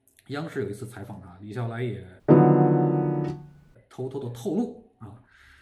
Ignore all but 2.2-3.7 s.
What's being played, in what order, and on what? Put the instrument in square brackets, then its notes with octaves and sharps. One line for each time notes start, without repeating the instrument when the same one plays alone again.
[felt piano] D3 D#3 F3 F#3 B3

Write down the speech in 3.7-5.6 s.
偷偷的透露啊，